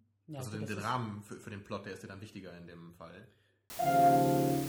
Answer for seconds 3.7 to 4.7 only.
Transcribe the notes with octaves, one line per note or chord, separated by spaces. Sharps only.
D#2 C#3 F3 F5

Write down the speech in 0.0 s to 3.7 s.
ja, Also den, den Rahmen für, für den Plot, der ist dir dann wichtiger in dem Fall.